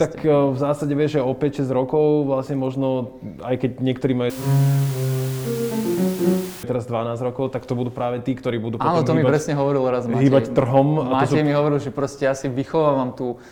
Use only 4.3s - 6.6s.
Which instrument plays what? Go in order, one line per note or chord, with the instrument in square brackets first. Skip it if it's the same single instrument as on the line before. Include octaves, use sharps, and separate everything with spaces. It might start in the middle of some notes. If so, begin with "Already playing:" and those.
Already playing: [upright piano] C4
[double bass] C#3
C3
[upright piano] A#3
A#3
A3
F3
F#3
F3
F#3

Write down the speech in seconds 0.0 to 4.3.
Tak uh, v zásade vieš, že o 5-6 rokov vlastne možno, aj keď niektorí majú